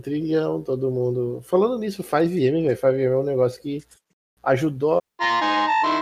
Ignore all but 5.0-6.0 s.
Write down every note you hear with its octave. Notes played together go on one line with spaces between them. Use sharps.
F4 A#5 C6
D#4 G#5 C6
A5 A#5
D#3 E4 C6